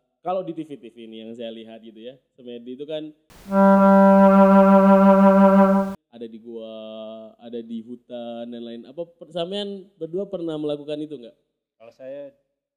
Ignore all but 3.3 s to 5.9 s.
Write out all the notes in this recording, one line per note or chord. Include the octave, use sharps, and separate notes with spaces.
G3
G3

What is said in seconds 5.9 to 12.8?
ada di gua, ada di hutan dan lain. Apa sampean berdua pernah melakukan itu nggak? Kalau saya